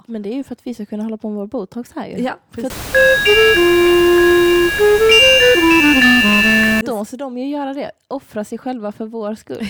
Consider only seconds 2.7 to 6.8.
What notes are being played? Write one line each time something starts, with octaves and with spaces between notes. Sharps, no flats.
C5 G#6
G#4 D7 F7
A4
F4 G#6
D7 F7
G#6
D7 F7
G#4 G#6
A4
D7 F7
C5
B4 A6
F4
E4
E7
D4
C4
B3 A6
G#3
E7
A3
A6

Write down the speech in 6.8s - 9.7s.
att då måste de ju göra det, offra sig själva för vår skull.